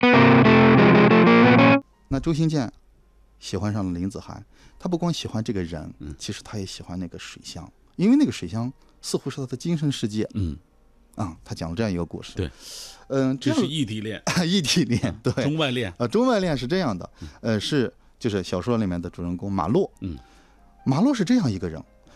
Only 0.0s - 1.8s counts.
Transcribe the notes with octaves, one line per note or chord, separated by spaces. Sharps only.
B3
C3 A#3
C3 A3
F3 G#3
G#3
F3 A3
A#3
A#2 B3
C#4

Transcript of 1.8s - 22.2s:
那周新建喜欢上了林子涵，他不光喜欢这个人，嗯。其实他也喜欢那个水乡，因为那个水乡似乎是他的精神世界。嗯，啊、他讲了这样一个故事。对，嗯、这是异地恋， 异地恋，对，中外恋，呃，中外恋是这样的，呃，是就是小说里面的主人公马洛，嗯，马洛是这样一个人，